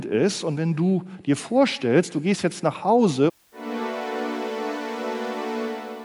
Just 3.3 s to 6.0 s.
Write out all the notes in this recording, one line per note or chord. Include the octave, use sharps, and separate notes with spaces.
A3 A#3 D4 F#4 A4 B4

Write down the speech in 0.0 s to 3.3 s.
ist und wenn du dir vorstellst, du gehst jetzt nach Hause